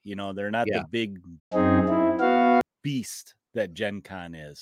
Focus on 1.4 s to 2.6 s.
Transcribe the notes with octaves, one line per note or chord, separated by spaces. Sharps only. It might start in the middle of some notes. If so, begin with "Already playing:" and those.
F#2 C4 D#4 G#4
E4
B3 F#4 F5